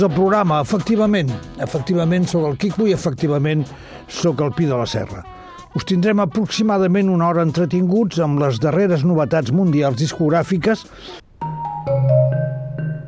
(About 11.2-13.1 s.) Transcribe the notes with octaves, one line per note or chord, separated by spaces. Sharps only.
D#3 A#5
G#5
C3 C#5
D#5
D#3
D#3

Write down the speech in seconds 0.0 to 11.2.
al programa. Efectivament, efectivament sóc el Quico i efectivament sóc el Pi de la Serra. Us tindrem aproximadament una hora entretinguts amb les darreres novetats mundials discogràfiques